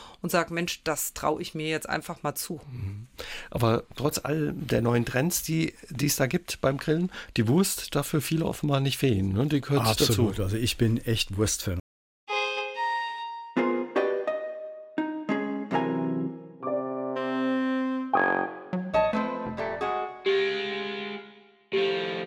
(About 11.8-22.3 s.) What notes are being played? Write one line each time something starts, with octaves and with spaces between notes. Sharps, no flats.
G#4 C5
A#5
B3 F4 G#4 A#4 C5
F#4 G4 B4 D5 D#5 G5
D#5
D#4
G#3 C#4 G#4
F#2 C3 E3 A#4 G#5
C3 D5 D6
C4
F#1 G5 D#6 G#6
F#3
A#1 C#5 D#5 A5
F3 A3 C4 B4
F1
A#2 G3 A3
G#3 F#4 G#4
G#3 F4 G4
A2 F3 G4